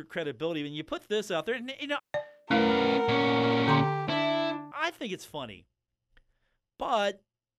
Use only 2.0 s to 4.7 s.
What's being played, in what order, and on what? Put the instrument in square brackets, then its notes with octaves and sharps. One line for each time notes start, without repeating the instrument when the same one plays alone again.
[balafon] D5
[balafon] A3 E4 F5 [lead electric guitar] C#4 B4 [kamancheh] A#4 F#5
[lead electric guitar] A#2 C#4
[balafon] D3 A#5 C6 [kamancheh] G4
[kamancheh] D4 [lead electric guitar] E4